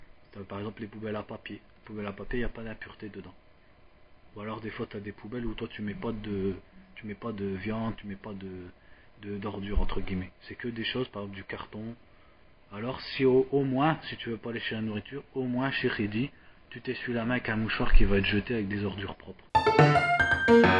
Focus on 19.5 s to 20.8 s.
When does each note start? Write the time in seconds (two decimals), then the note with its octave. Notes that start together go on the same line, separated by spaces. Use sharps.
19.55 A5
19.66 A4
19.79 D3
19.95 F5
20.20 G6
20.31 G6
20.48 A#3
20.64 F#2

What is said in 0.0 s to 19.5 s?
Par exemple les poubelles à papier. Les poubelles à papier, il n'y a pas d'impureté dedans. Ou alors des fois tu as des poubelles où toi tu mets pas de tu mets pas de viande, tu mets pas de d'ordures entre guillemets. C'est que des choses, par exemple du carton. Alors si au, au moins, si tu veux pas lécher la nourriture, au moins chez Ridi, tu t'essuies la main avec un mouchoir qui va être jeté avec des ordures propres,